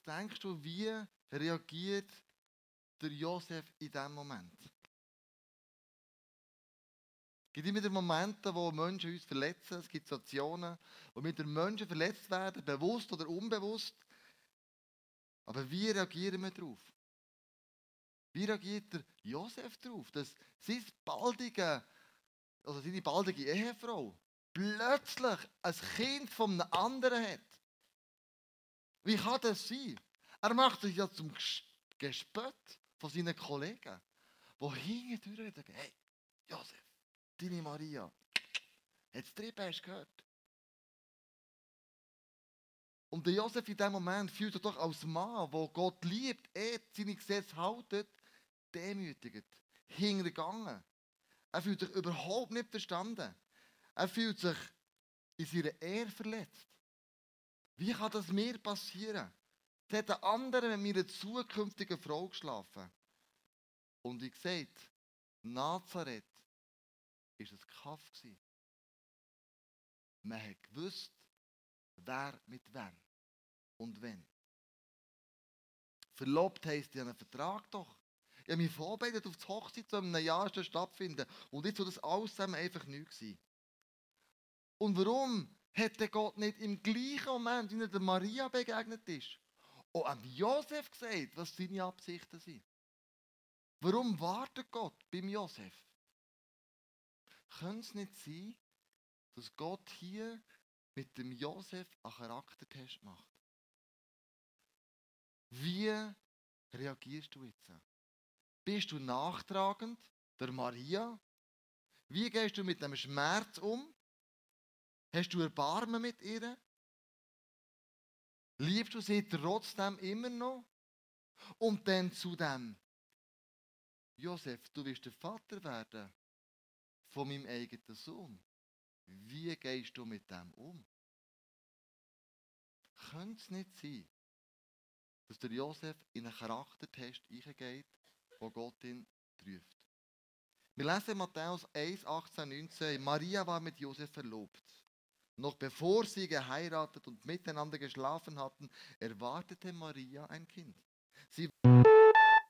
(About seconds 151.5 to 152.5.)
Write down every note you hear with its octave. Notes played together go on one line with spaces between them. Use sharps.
B2
A4
A5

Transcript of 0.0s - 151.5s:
denkst du, wie reagiert der Josef in diesem Moment? Gibt immer wieder Momente, wo Menschen uns verletzen. Es gibt Situationen, wo mit den Menschen verletzt werden, bewusst oder unbewusst. Aber wie reagieren wir darauf? Wie reagiert der Josef darauf, dass sein baldige, also seine baldige Ehefrau plötzlich ein Kind von einem anderen hat? Wie kann das sein? Er macht sich ja zum Gespött von seinen Kollegen, die hinten durch sagen, hey, Josef, deine Maria, hat es hast gehört? Und der Josef in diesem Moment fühlt sich doch als Mann, der Gott liebt, er seine Gesetze haltet, demütigt, hingegangen. Er fühlt sich überhaupt nicht verstanden. Er fühlt sich in seiner Ehre verletzt. Wie kann das mir passieren? Es hat ein anderer mit meiner zukünftigen Frau geschlafen. Und wie gesagt, Nazareth war ein Kaff. Man hat gewusst, wer mit wem und wenn. Verlobt heisst ja einen Vertrag doch. Ich habe mich vorbereitet auf die Hochzeit, die in einem Jahr stattfinden Und jetzt soll das alles zusammen einfach nichts. Und warum hätte Gott nicht im gleichen Moment, wie er der Maria begegnet ist, auch an Josef gesagt, was seine Absichten sind? Warum wartet Gott beim Josef? Könnte es nicht sein, dass Gott hier mit dem Josef einen Charaktertest macht? Wie reagierst du jetzt? Bist du nachtragend der Maria? Wie gehst du mit dem Schmerz um? Hast du Erbarmen mit ihr? Liebst du sie trotzdem immer noch? Und dann zu dem, Josef, du wirst der Vater werden von meinem eigenen Sohn. Wie gehst du mit dem um? Könnte es nicht sein, dass der Josef in einen Charaktertest eingeht, wo Gott ihn prüft? Wir lesen Matthäus 1, 18, 19. Maria war mit Josef verlobt. Noch bevor sie geheiratet und miteinander geschlafen hatten, erwartete Maria ein Kind. Sie